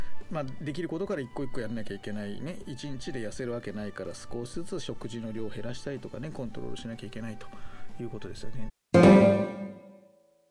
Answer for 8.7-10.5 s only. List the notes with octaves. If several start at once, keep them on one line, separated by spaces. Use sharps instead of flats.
F3
G3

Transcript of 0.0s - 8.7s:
まあ、できることから一個一個やんなきゃいけないね。1日で痩せるわけないから少しずつ食事の量を減らしたりとかねコントロールしなきゃいけないと いうことですよね。